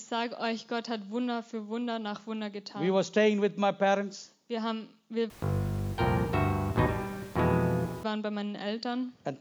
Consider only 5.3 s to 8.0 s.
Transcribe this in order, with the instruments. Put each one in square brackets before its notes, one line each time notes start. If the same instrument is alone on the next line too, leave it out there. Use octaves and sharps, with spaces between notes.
[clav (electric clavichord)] G1
C2 F2 A#2 A#4 G5
D2 G2 F#4 E5
A1 D#2 B2 D#4
G3
F2 B2 E3 G#3